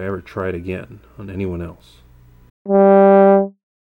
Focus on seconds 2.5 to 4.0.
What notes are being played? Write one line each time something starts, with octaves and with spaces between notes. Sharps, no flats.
G3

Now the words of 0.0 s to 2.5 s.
I ever tried again on anyone else,